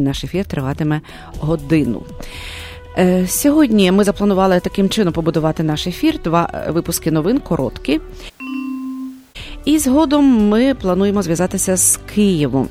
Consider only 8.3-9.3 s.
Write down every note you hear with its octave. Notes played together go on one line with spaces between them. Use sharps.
C4
D4
C4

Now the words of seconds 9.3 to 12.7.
І згодом ми плануємо зв'язатися з Києвом.